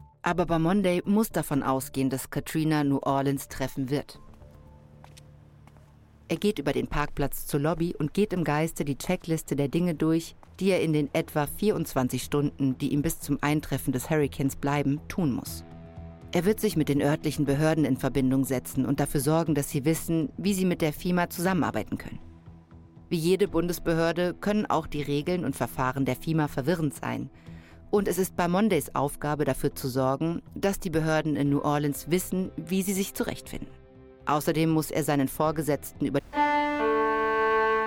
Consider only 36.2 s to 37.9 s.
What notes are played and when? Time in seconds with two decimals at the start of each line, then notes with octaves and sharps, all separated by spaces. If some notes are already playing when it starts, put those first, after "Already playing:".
36.34 D4
36.80 A3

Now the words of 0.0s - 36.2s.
Aber Bamonday muss davon ausgehen, dass Katrina New Orleans treffen wird. Er geht über den Parkplatz zur Lobby und geht im Geiste die Checkliste der Dinge durch, die er in den etwa 24 Stunden, die ihm bis zum Eintreffen des Hurricanes bleiben, tun muss. Er wird sich mit den örtlichen Behörden in Verbindung setzen und dafür sorgen, dass sie wissen, wie sie mit der FIMA zusammenarbeiten können. Wie jede Bundesbehörde können auch die Regeln und Verfahren der FIMA verwirrend sein, und es ist bei Mondays Aufgabe dafür zu sorgen, dass die Behörden in New Orleans wissen, wie sie sich zurechtfinden. Außerdem muss er seinen Vorgesetzten über